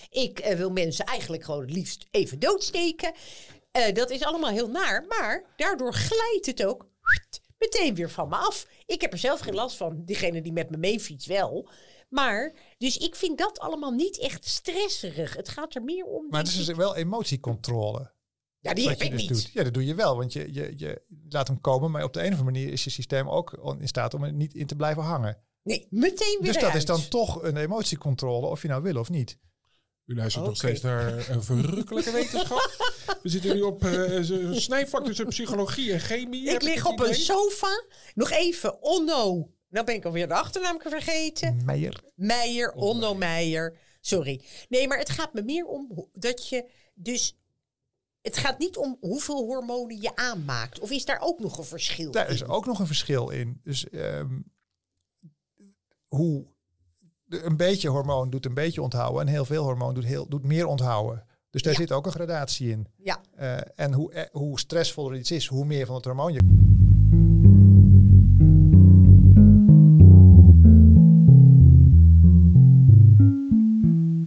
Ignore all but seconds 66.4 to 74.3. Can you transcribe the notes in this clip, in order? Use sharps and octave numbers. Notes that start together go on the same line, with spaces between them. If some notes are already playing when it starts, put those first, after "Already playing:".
Already playing: F#2
G#1
G#1
E3
G2
F#1
F#1
D#3
F#2
G1
G#3
D#3
F#2
E2
A3
E3
C3
E2
E2
F3
C3
G#2
C#4
A3
E3